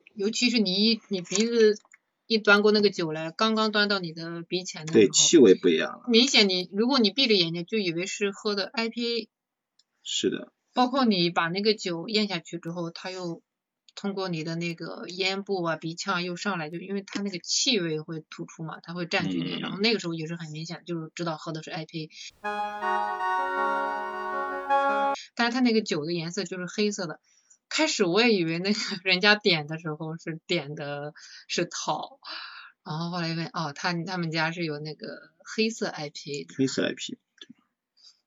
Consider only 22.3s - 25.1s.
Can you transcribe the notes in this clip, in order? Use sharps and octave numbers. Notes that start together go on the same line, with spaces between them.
G#3 G#5
G#3
F#4 A#5
F#4
F#4 A#5
C#4
G#3
F#4
G#3
F#4
C#4
C#4
C#4 G#5
G#3 G#5